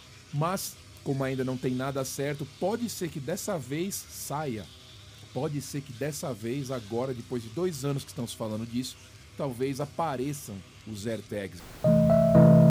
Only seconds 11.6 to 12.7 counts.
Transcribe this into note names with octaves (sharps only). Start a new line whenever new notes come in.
C3 E3 A3 D#5
E5
C3 E3 A3 D#5